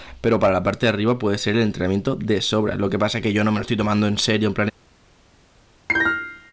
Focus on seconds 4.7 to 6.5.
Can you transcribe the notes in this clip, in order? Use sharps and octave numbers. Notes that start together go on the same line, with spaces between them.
C7
G6
A#6
F6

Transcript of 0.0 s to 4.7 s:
Pero para la parte de arriba puede ser el entrenamiento de sobra. Lo que pasa es que yo no me lo estoy tomando en serio en plan